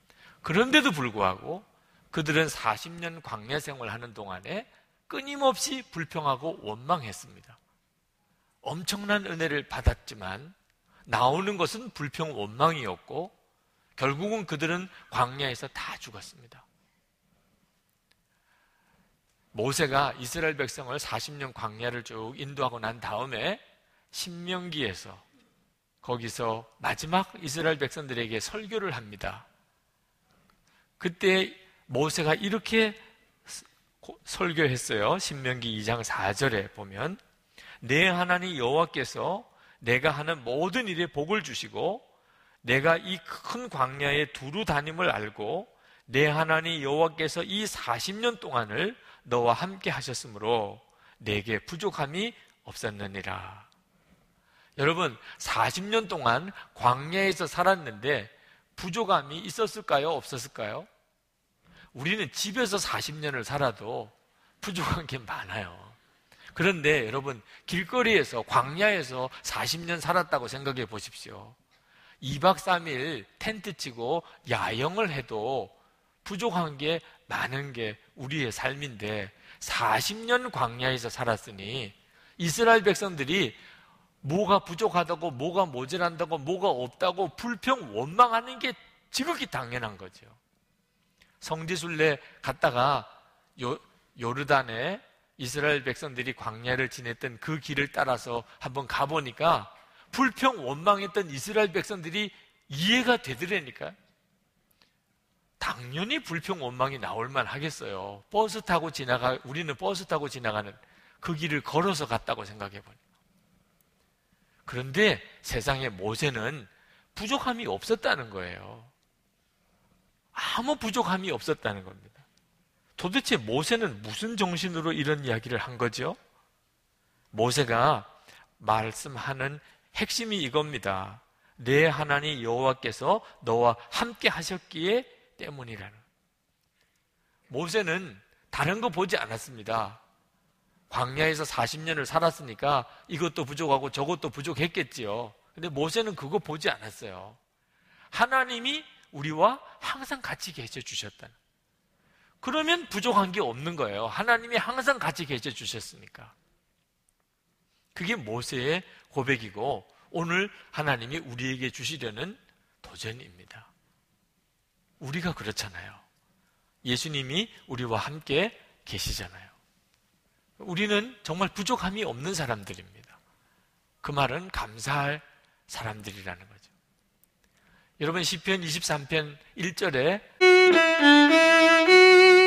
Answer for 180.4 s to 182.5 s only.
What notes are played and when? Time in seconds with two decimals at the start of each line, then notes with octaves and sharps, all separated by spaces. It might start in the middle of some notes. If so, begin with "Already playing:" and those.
Already playing: F#4
180.73 E4
181.02 D4
181.31 E4
181.89 F#4